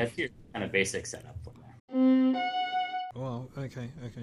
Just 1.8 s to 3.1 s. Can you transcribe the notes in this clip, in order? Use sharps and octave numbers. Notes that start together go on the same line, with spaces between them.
C4
F#5